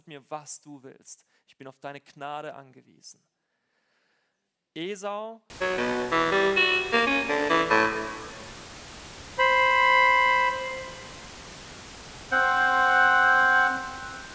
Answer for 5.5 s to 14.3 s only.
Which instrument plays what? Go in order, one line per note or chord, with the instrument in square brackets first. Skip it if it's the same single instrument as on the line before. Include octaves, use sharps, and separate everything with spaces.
[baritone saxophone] F#3
B2
E3
G3
F#4
A#3
C#4
D3
E3
A2
[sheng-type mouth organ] C5 B5
[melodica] C4 C5 F#5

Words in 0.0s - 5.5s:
mit mir, was du willst. Ich bin auf deine Gnade angewiesen. Esau